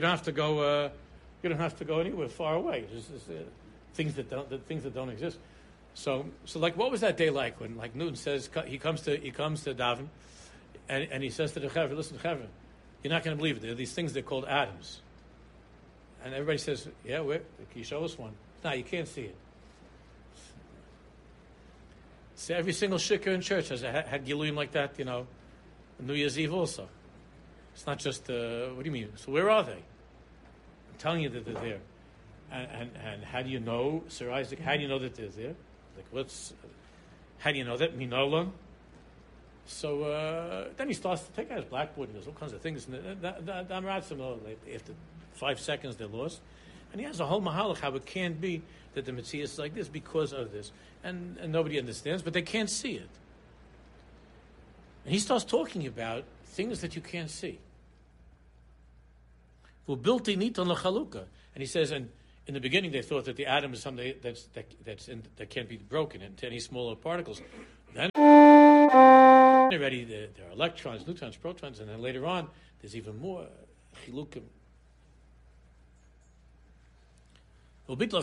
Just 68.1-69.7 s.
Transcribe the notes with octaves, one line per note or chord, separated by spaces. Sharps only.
D4
C4